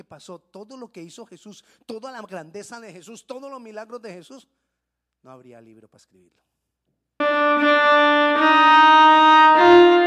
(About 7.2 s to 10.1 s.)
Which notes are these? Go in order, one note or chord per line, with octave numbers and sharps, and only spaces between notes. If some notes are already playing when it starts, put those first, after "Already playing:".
Already playing: D4
D4
D#4
F4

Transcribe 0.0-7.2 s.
pasó, todo lo que hizo Jesús, toda la grandeza de Jesús, todos los milagros de Jesús, no habría libro para escribirlo.